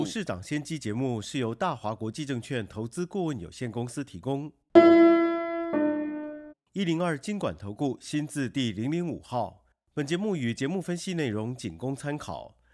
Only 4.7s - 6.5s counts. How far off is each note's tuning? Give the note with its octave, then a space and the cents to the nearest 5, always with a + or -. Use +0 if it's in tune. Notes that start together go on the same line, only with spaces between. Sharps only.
E4 +30
D4 +40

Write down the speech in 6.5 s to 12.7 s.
一零二经管投顾新字第零零五号。本节目与节目分析内容仅供参考，